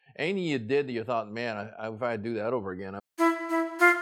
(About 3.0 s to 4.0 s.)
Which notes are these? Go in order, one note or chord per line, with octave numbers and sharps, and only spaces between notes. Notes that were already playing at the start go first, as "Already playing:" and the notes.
E4
E4
F4